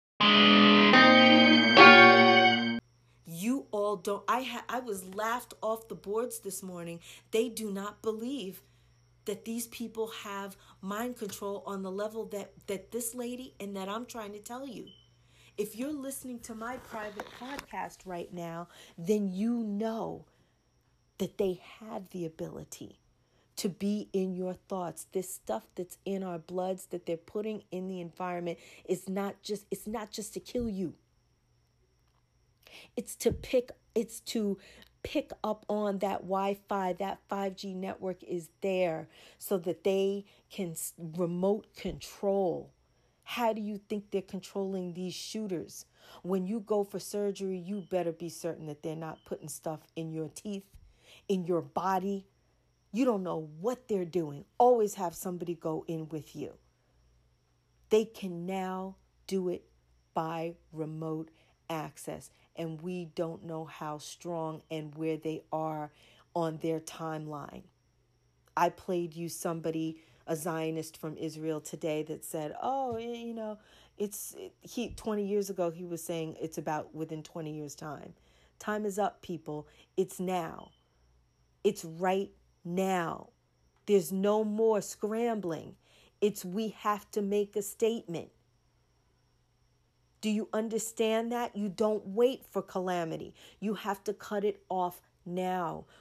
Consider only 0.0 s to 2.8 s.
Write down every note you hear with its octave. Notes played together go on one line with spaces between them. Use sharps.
G#3 D4
A#2 C4 D#4 G6 C#7
F4 G4 C#5 F#5